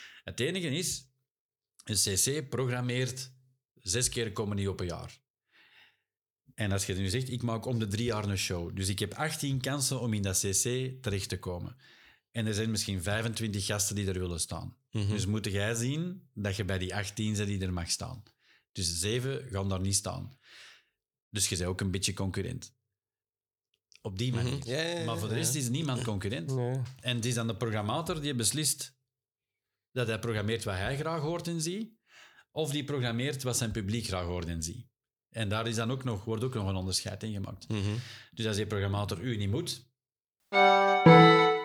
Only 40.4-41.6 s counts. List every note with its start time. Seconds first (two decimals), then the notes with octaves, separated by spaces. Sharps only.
40.53 G3 F#5
41.06 E3 A4 F#5 B5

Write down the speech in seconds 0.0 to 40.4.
Het enige is, een CC programmeert zes keer comedy op een jaar. En als je nu zegt, ik maak om de drie jaar een show. Dus ik heb 18 kansen om in dat CC terecht te komen. En er zijn misschien 25 gasten die er willen staan. Dus moet jij zien dat je bij die 18 zit die er mag staan. Dus zeven gaan daar niet staan. Dus je bent ook een beetje concurrent. Op die manier. Mhm. Ja, ja, ja, maar voor de rest is niemand concurrent. En het is dan de programmator die beslist dat hij programmeert wat hij graag hoort en ziet, of die programmeert wat zijn publiek graag hoort en ziet. En daar is dan ook nog, wordt ook nog een onderscheid in gemaakt. Mhm. Dus als die programmator u niet moet,